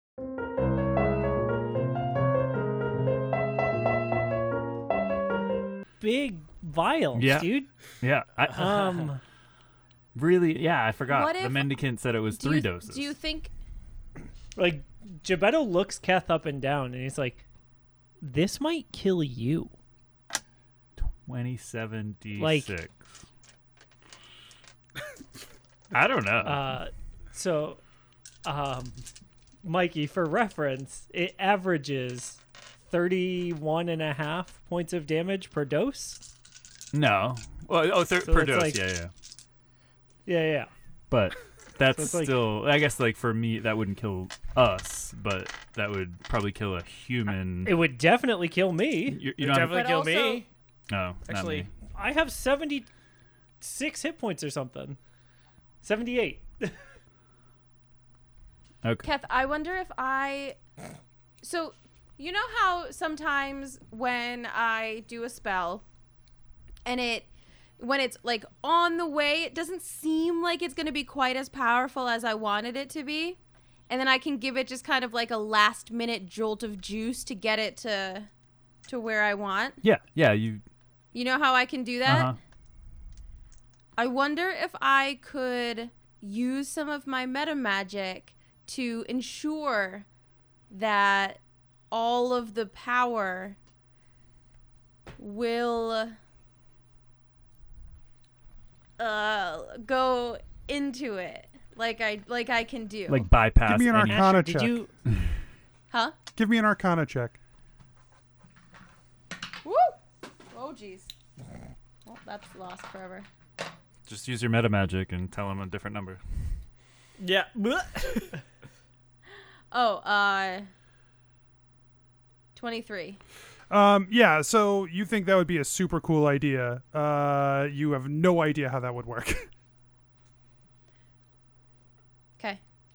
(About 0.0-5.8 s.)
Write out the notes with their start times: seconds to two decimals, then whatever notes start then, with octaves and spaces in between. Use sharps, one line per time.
0.18 C4
0.38 A#4
0.57 C2 C5
0.77 C#5
0.97 G#3 E5
1.23 C#5
1.37 A#2
1.49 A#4
1.75 C3 C5
1.95 F5
2.15 C3 C#5
2.34 C5
2.54 G#3 A#4
2.81 A#4
2.94 C3
3.07 C5
3.33 G#3 E5
3.59 E5
3.72 A#2
3.86 E5
4.12 A#2 E5
4.31 C#5
4.51 C#4 A#4
4.90 G3 E5
5.10 C#5
5.30 G3 A#4
5.49 C5